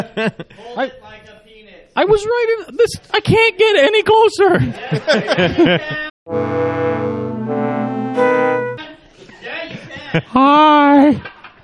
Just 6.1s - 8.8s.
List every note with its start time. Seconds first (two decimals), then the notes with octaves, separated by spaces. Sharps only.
6.29 G2 B2 E3 A3
7.47 D3 C4
8.16 D#3 B4